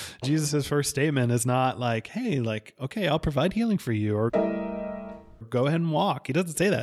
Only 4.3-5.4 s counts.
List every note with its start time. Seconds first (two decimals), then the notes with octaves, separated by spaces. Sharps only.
4.33 G3 A3 E4 A#4 D#5 E5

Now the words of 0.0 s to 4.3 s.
Jesus' first statement is not like, "Hey, like, okay, I'll provide healing for you," or